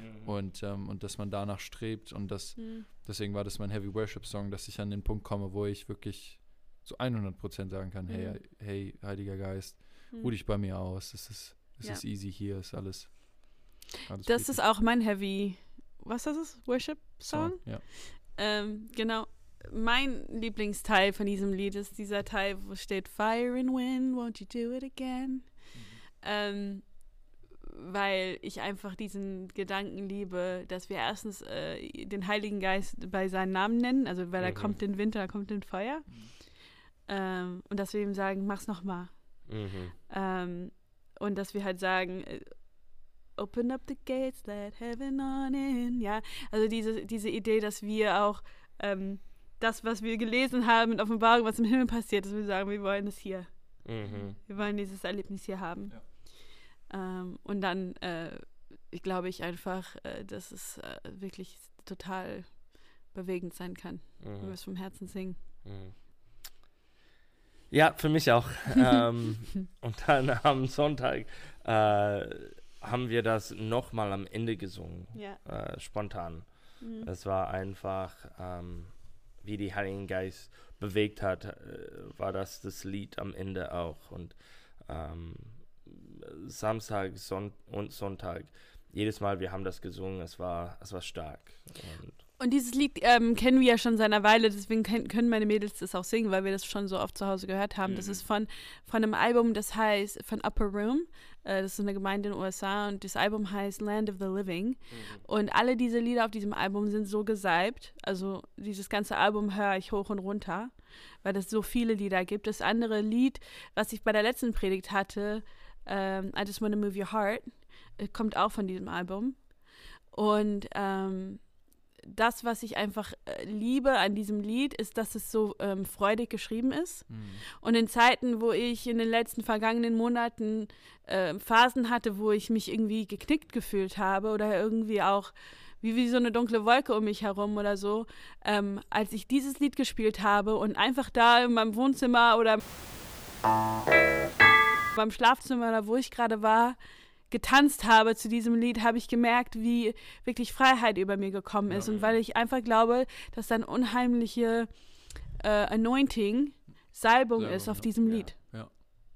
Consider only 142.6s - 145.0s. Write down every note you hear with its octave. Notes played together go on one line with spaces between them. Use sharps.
A2
C#2 E4
A4 D6 G#6 B6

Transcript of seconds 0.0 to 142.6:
Und, ähm, und dass man danach strebt und das, Mhm. deswegen war das mein Heavy Worship Song, dass ich an den Punkt komme, wo ich wirklich zu 100% sagen kann, hey, Mhm. hey, Heiliger Geist, Mhm. ruh dich bei mir aus, es ist, es Ja. ist easy hier, ist alles, alles Das friedlich. ist auch mein Heavy, was ist das? Worship-Song? Ja. Ähm, genau. Mein Lieblingsteil von diesem Lied ist dieser Teil, wo steht Fire and Wind, won't you do it again? Ähm, weil ich einfach diesen Gedanken liebe, dass wir erstens äh, den Heiligen Geist bei seinem Namen nennen, also weil er Mhm. kommt in Winter, kommt in Feuer. Ähm, und dass wir ihm sagen, mach's nochmal. Mhm. Ähm, und dass wir halt sagen, äh, open up the gates, let heaven on in. Ja, also diese, diese Idee, dass wir auch ähm, das, was wir gelesen haben in Offenbarung, was im Himmel passiert, dass wir sagen, wir wollen es hier. Mhm. Wir wollen dieses Erlebnis hier haben. Ähm, und dann, äh, ich glaube ich einfach, äh, dass es äh, wirklich total bewegend sein kann, wenn wir Mhm. es vom Herzen singen. Mhm. Ja, für mich auch. ähm, und dann am Sonntag äh, haben wir das nochmal am Ende gesungen, Ja. äh, spontan. Mhm. Es war einfach, ähm, wie die Heiligen Geist bewegt hat, äh, war das das Lied am Ende auch. Und ähm, Samstag Son und Sonntag, jedes Mal, wir haben das gesungen, es war, es war stark. Und, Und dieses Lied ähm, kennen wir ja schon seit einer Weile, deswegen können, meine Mädels das auch singen, weil wir das schon so oft zu Hause gehört haben. Das Mhm. ist von, von einem Album, das heißt, von Upper Room. Äh, das ist eine Gemeinde in den USA und das Album heißt Land of the Living. Und alle diese Lieder auf diesem Album sind so gesalbt. Also dieses ganze Album höre ich hoch und runter, weil es so viele Lieder gibt. Das andere Lied, was ich bei der letzten Predigt hatte, ähm, I Just Wanna Move Your Heart, äh, kommt auch von diesem Album. Und ähm, das, was ich einfach äh, liebe an diesem Lied, ist, dass es so ähm, freudig geschrieben ist. Mhm. Und in Zeiten, wo ich in den letzten vergangenen Monaten äh, Phasen hatte, wo ich mich irgendwie geknickt gefühlt habe oder irgendwie auch wie, wie so eine dunkle Wolke um mich herum oder so, ähm, als ich dieses Lied gespielt habe und einfach da in meinem Wohnzimmer oder in